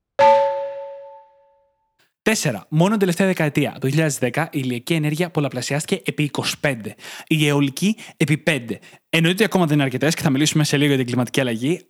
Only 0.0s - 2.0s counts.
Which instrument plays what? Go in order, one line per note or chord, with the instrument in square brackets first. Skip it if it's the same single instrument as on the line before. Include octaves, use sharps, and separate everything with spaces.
[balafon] C#5 A5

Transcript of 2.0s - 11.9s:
4. Μόνο την τελευταία δεκαετία, το 2010, η ηλιακή ενέργεια πολλαπλασιάστηκε επί 25. Η αιωλική επί 5. Εννοείται ότι ακόμα δεν είναι αρκετές και θα μιλήσουμε σε λίγο για την κλιματική αλλαγή,